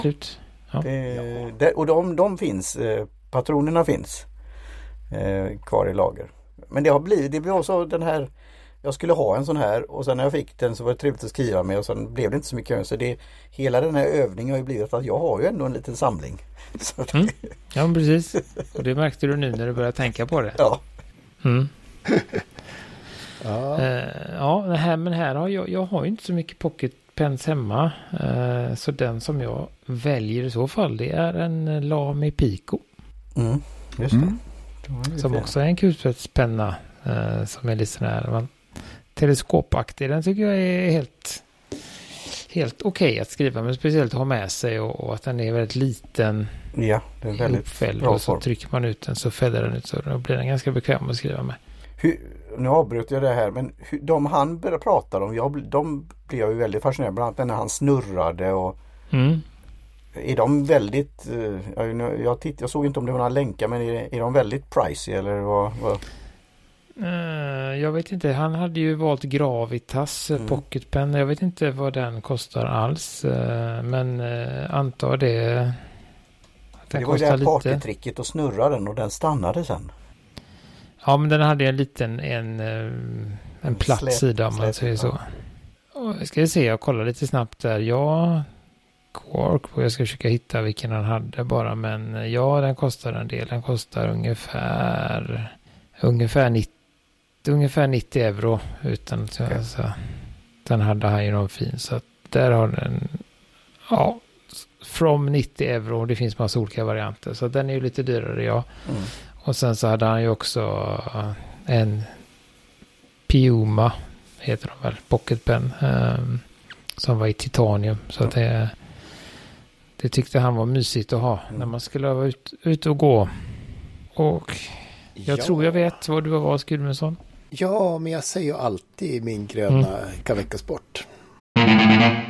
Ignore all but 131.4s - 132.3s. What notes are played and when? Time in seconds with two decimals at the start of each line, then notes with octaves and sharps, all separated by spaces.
131.56 A#2
131.67 A2
131.78 A2
131.89 A2
132.00 A#2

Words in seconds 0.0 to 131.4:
är slut. Ja. Det, det, och de, de finns, eh, patronerna finns eh, kvar i lager. Men det har blivit, det blev också den här jag skulle ha en sån här och sen när jag fick den så var det trevligt att skriva med och sen blev det inte så mycket. Så det, hela den här övningen har ju blivit att jag har ju ändå en liten samling. Mm. Ja, precis. Och det märkte du nu när du började tänka på det. ja. Mm. Ja. Eh, ja, det här, men här har jag, jag har ju inte så mycket pocket pens hemma. Eh, så den som jag väljer i så fall det är en eh, Lamy Pico. Mm, just det. Mm. Som också är en kulspetspenna. Eh, som är lite sån här man, teleskopaktig. Den tycker jag är helt, helt okej att skriva. Men speciellt att ha med sig och, och att den är väldigt liten. Ja, det är väldigt Ihopfälld bra och så form. trycker man ut den så fäller den ut. Så då blir den ganska bekväm att skriva med. Hur, nu avbröt jag det här men hur, de han började prata om, jag, de blev jag ju väldigt fascinerad. Bland annat när han snurrade och Mm. är de väldigt, eh, jag, titt, jag såg inte om det var några länkar men är, är de väldigt pricey eller vad? vad? Eh, jag vet inte, han hade ju valt Gravitas Mm. mm. pocketpen. Jag vet inte vad den kostar alls. eh, men antar det. Att den det var ju det här partytricket och snurra den och den stannade sen. Ja, men den hade en liten, en, eh, en platt Släp- sida om man säger så. Och ska vi se, jag kollar lite snabbt där. Ja, Quark, jag ska försöka hitta vilken han hade bara. Men eh, ja, den kostar en del. Den kostar ungefär, ungefär 90, ungefär 90 euro. Utan att jag, Okej. så, den hade han ju någon fin. Så att där har den, ja, from 90 euro. Det finns massa olika varianter. Så den är ju lite dyrare, ja. Mm. Och sen så hade han ju också eh, en Piuma, heter de väl, pocketpen. ehm, som var i titanium. Så att det, det tyckte han var mysigt att ha Mm. när man skulle vara ut, ut och gå. Och jag ja. tror jag vet vad du har valt Gudmundsson. Ja, men jag säger ju alltid min gröna Caveco Sport.